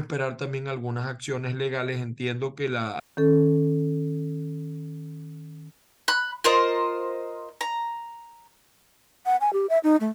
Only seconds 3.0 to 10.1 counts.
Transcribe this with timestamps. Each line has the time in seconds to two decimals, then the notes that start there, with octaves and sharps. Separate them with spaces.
3.17 D#3 C#4 A4
6.08 B5 F#6
6.44 F4 A#4 C5 D#5
7.61 A#5
9.25 F#5
9.41 G#5
9.53 G4
9.70 E5
9.84 D#4
10.01 A3